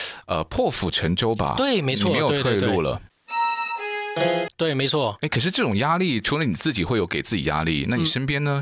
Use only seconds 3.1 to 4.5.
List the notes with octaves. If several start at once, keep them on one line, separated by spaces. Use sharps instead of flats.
A#5 E6
G#4
E3 F3 G#4